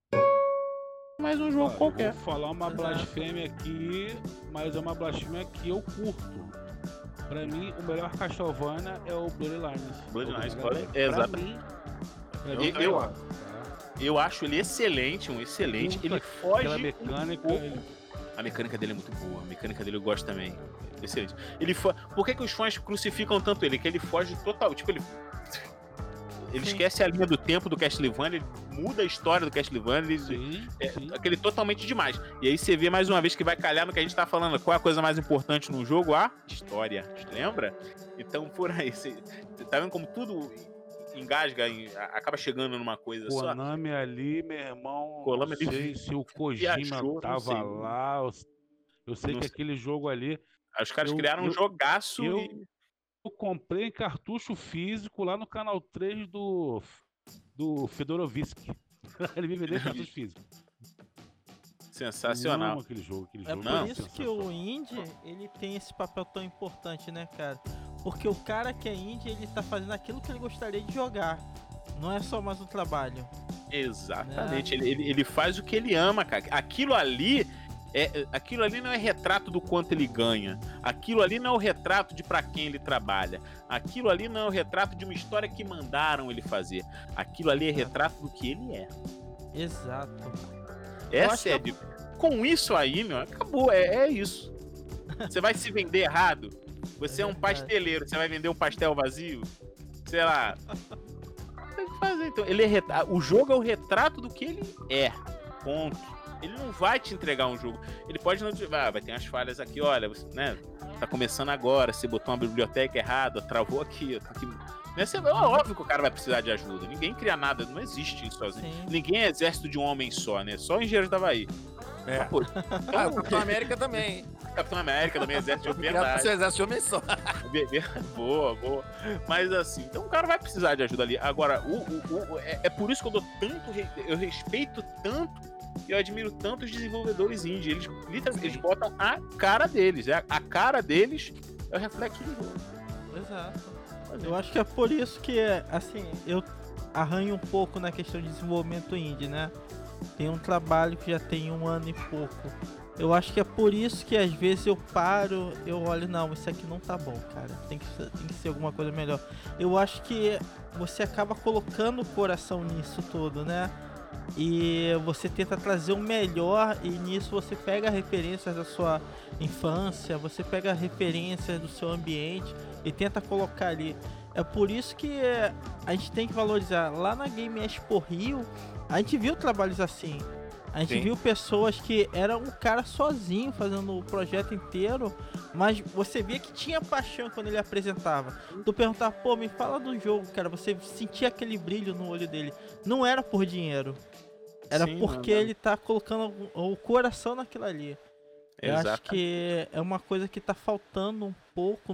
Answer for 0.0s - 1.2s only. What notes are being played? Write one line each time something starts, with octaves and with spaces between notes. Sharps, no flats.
C#5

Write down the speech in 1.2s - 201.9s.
mais um jogo Olha, qualquer. Eu vou falar uma blasfêmia aqui, mas é uma blasfêmia que eu curto. Pra mim, o melhor Castlevania é o Bloodlines. Bloodlines, É olha, Bloodlines. Pra exato. mim, pra Eu- eu- tá? Eu acho ele excelente, um excelente. Ele Aquela foge. mecânica. um pouco. A mecânica dele é muito boa. A mecânica dele eu gosto também. Excelente. Ele fo... Por que, que os fãs crucificam tanto ele? Que ele foge total. Tipo, ele. Ele Sim. esquece a linha do tempo do Castlevania, ele muda a história do Castlevania, ele, É, sim. aquele totalmente demais. E aí você vê mais uma vez que vai calhar no que a gente tá falando. Qual é a coisa mais importante num jogo? A história. Lembra? Então, por aí, você, você tá vendo como tudo engasga, acaba chegando numa coisa só. Konami ali, meu irmão. Konami não ali sei se o Kojima viajou, tava lá. Eu, sei Não que sei. aquele jogo ali. Os caras eu- criaram um eu- jogaço eu- e. Eu comprei em cartucho físico lá no canal 3 do, do Fedorovski. Ele me vendeu cartucho físico. Sensacional. aquele jogo, aquele É jogo. por Não. isso que o indie, ele tem esse papel tão importante, né, cara? Porque o cara que é indie, ele tá fazendo aquilo que ele gostaria de jogar. Não é só mais um trabalho. Exatamente. Ele, ele, ele faz o que ele ama, cara. Aquilo ali. É, aquilo ali não é retrato do quanto ele ganha. Aquilo ali não é o retrato de pra quem ele trabalha. Aquilo ali não é o retrato de uma história que mandaram ele fazer. Aquilo ali é retrato do que ele é. Exato. É acho que sério. Com isso aí, meu, acabou. É, é isso. Você vai se vender errado? Você é, um pasteleiro, você vai vender um pastel vazio? Sei lá. Tem que fazer. Então, ele é retra- O jogo é o retrato do que ele é. Ponto. Ele não vai te entregar um jogo. Ele pode não te. Ah, vai ter umas falhas aqui, olha, você, né? Tá começando agora, você botou uma biblioteca errada, travou aqui, tem que. Né, você- é óbvio que o cara vai precisar de ajuda. Ninguém cria nada, não existe isso sozinho. Sim. Ninguém é exército de um homem só, né? Só o engenheiro da Havaí. É. Pô, Ah, o Capitão América também. Capitão América também é exército de verdade. ser exército de homem só. Boa, boa. Mas assim, então o cara vai precisar de ajuda ali. Agora, o, o- o- é, é por isso que eu dou tanto. re- Eu respeito tanto e eu admiro tanto os desenvolvedores indie. Eles, literalmente, eles botam a cara deles. É, a cara deles é o reflexo do jogo. Exato. Eu acho que é por isso que, assim, eu arranho um pouco na questão de desenvolvimento indie, né? Tem um trabalho que já tem um ano e pouco. Eu acho que é por isso que às vezes eu paro, eu olho, não, isso aqui não tá bom, cara. Tem que, tem que ser alguma coisa melhor. Eu acho que você acaba colocando o coração nisso tudo, né? E você tenta trazer o melhor e nisso você pega referências da sua infância, você pega referências do seu ambiente e tenta colocar ali. É por isso que a gente tem que valorizar. Lá na Game Expo Rio, a gente viu trabalhos assim. A gente Sim. viu pessoas que eram um cara sozinho fazendo o projeto inteiro, mas você via que tinha paixão quando ele apresentava. Tu perguntava, pô, me fala do jogo, cara. Você sentia aquele brilho no olho dele. Não era por dinheiro. Era Sim, porque não. ele tá colocando o coração naquilo ali. Eu acho que é uma coisa que tá faltando um pouco